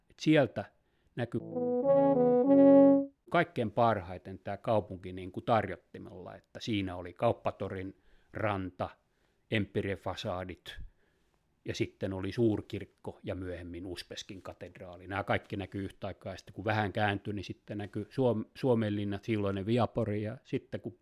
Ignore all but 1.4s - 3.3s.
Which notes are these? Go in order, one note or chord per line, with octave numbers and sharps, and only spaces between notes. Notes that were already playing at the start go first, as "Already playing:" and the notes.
Already playing: A2 E3
B3
E2 C#3 E3 C#4
B3
F#2 C#3 F#3 C#4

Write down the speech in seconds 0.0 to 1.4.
Et sieltä näkyy